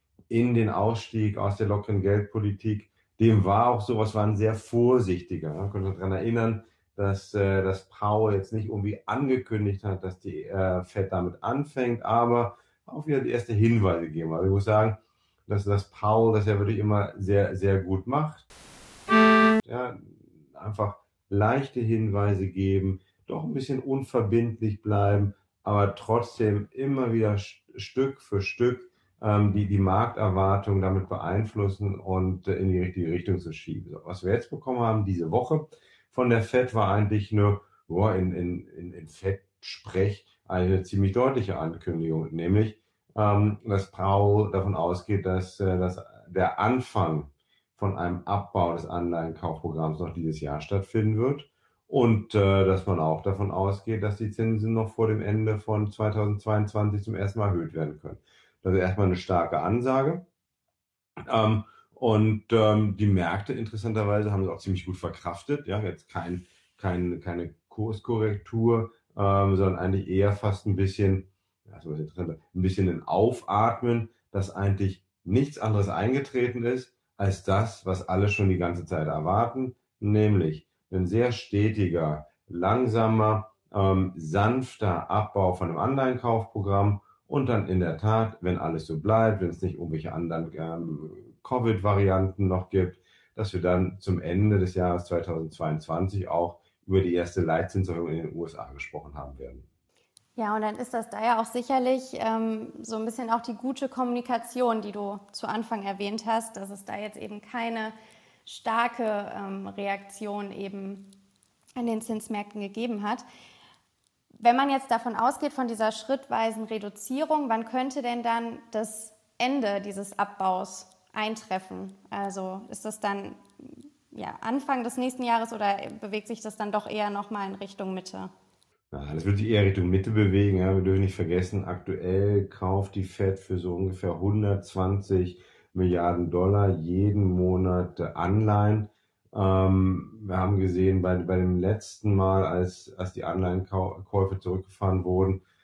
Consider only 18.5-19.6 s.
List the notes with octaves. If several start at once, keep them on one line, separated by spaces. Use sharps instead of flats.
A3 G4